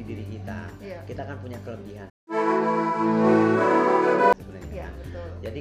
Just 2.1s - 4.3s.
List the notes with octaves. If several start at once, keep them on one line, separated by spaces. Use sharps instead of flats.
E3 A3 E4 A4
F#4
E4
A2 E3 A3
F#4
D3 F#3 B3 E4
G4
B4
C#3 G3 B4